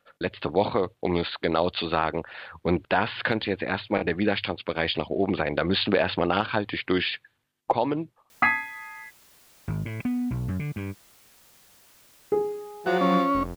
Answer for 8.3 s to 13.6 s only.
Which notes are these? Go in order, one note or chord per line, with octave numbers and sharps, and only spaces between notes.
A5 D#6 G#6 B6 C7 D#7
G#1
A2
B3
B1
F#2
D3
G2
G#4
F3 F#3 F#4
C#4
F1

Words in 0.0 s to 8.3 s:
letzte Woche, um es genau zu sagen. Und das könnte jetzt erstmal der Widerstandsbereich nach oben sein. Da müssen wir erstmal nachhaltig durchkommen